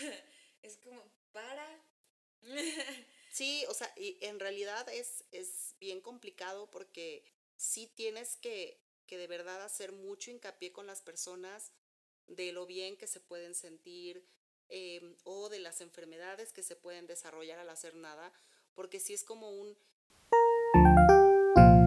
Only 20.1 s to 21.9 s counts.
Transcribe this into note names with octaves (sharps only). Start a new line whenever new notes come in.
A#4 A#5
D2 D3 F3 A5
G5
F5
G4 G5
C2 A#2 F3 F4 F5